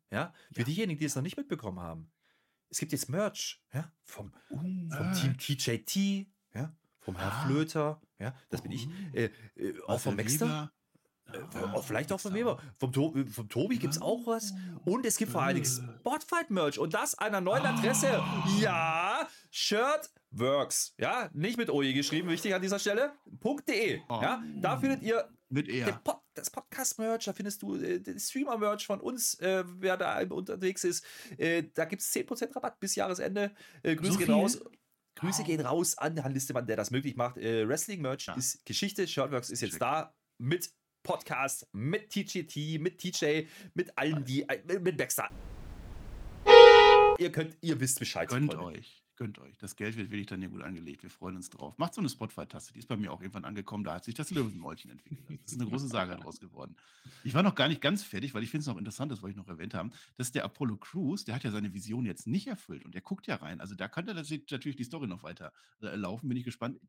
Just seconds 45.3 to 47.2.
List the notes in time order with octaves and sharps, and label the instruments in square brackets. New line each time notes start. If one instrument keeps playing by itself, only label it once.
[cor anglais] G#4 [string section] A#4 B4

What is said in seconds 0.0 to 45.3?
Ja, für diejenigen, die es noch nicht mitbekommen haben. Es gibt jetzt Merch, ja, vom, uh, vom Team TJT, ja, vom Herr ah. Flöter, ja, das bin ich, oh. äh, äh, auch vom Maxter. Äh, ah, vielleicht auch von Weber. Vom, to vom Tobi gibt es auch was. Und es gibt vor allen Dingen äh. Spotfight-Merch. Und das einer neuen ah. Adresse. Ja, Shirtworks. Ja, nicht mit OE geschrieben, wichtig an dieser Stelle. .de. Oh. Ja, da findet ihr mit e Pod das Podcast-Merch, da findest du äh, den Streamer-Merch von uns, äh, wer da unterwegs ist. Äh, da gibt es 10% Rabatt bis Jahresende. Äh, Grüße so gehen raus. Grüße oh. gehen raus an Herrn Listemann, der das möglich macht. Äh, Wrestling-Merch ja. ist Geschichte. Shirtworks ist jetzt Schick. da mit Podcast, mit TGT, mit TJ, mit allen, die, äh, mit Baxter.